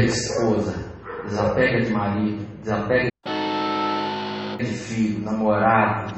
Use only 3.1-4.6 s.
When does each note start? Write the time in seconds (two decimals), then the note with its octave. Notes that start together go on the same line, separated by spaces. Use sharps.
3.27 G#2 D#4 F#4 A4 A5